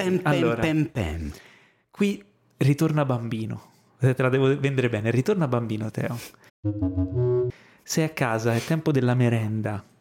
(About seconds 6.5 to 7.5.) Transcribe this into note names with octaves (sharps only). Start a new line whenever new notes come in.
G#2
F#2
F#2
B2